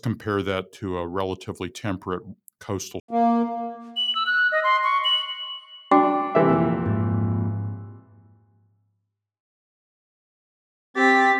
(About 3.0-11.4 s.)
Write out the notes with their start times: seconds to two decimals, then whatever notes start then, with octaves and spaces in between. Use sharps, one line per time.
3.11 A#3
3.96 F#7
4.15 E6
4.27 F#6
4.52 D#5
4.64 C6
4.84 C#6
5.04 F#7
5.91 D4 F#4 G5 D6
6.35 C3 E3 E5
6.49 F2 A#2
6.86 G#2
10.96 C4 G4 A6 B6